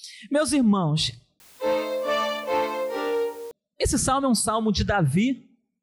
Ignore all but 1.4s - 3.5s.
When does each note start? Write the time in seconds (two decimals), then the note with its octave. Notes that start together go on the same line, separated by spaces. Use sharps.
1.62 A3 D#4 A4 C5
2.05 A3 D4 A4 D5
2.48 A3 D4 F4 A4 C5
2.91 D4 G4 A#4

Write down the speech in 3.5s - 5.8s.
esse salmo é um salmo de Davi.